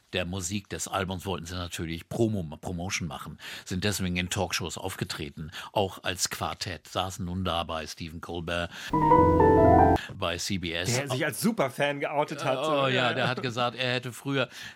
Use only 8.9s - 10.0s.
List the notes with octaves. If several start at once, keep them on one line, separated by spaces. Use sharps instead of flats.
D#3 B5
A#5
B4 B5
F2
C3 A4 A5
E5
F2 F5
F#5
G5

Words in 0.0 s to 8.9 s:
der Musik des Albums wollten sie natürlich Promo, Promotion machen, sind deswegen in Talkshows aufgetreten, auch als Quartett, saßen nun da bei Stephen Colbert,